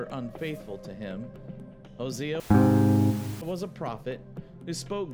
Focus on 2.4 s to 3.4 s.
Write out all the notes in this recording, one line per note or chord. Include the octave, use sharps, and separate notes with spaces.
G#2 C3